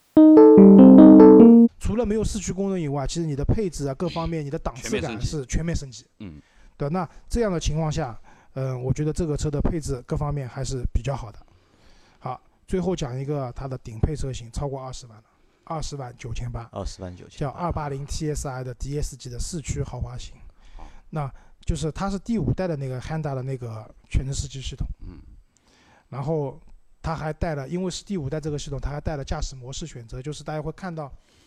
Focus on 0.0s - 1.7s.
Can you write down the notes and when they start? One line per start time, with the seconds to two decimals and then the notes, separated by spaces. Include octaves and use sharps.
0.17 D#4
0.37 A4
0.58 G3
0.79 C4
0.98 D#4
1.20 A4
1.40 A#3